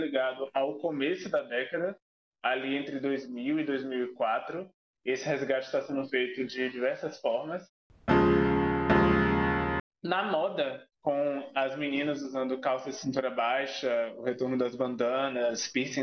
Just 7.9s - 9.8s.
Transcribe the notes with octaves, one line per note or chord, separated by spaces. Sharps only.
D#2 C#3 F3 G#3
D#2 C#3 F3 G#3